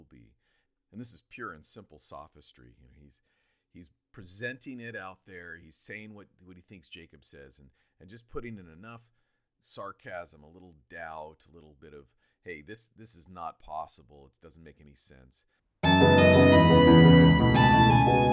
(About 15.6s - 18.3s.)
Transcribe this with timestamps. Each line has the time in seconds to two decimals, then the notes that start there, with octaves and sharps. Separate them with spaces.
15.83 F#2 A5
16.01 C#3 G#3 B3 D#4
16.18 F#2 D#5
16.35 C#3 G#3 B3 D#4
16.52 E2 B5
16.69 C#3 E3 B3
16.87 E2
17.04 C#3 E3 B3
17.21 C#2
17.38 B2 A3 E4
17.55 C#2 A5
17.72 B2 A3 E4
17.89 C#3 G#5
18.06 G#3 B3 F#4